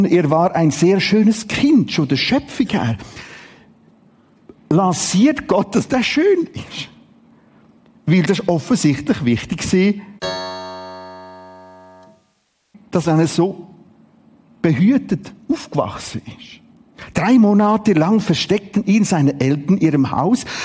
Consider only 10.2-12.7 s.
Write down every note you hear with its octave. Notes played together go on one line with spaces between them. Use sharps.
F#2 C#5